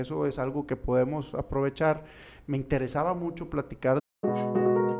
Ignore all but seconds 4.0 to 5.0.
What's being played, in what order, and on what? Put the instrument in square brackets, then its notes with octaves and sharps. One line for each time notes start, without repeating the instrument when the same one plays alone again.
[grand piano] B2 G#3 F#4
G#3 F#4
B2
F#4
A#4